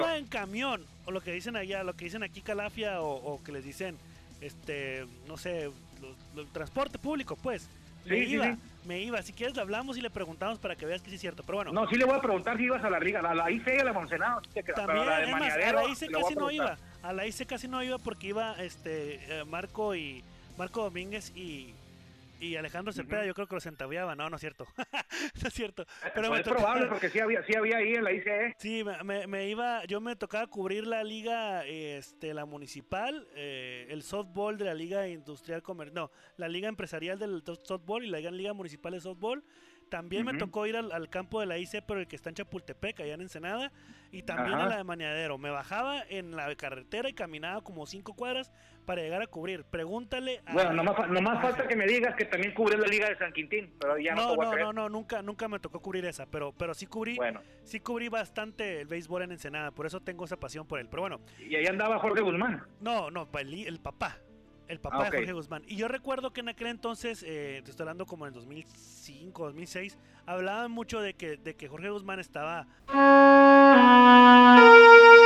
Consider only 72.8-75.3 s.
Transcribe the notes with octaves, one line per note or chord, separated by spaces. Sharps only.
C#4
B3
A#4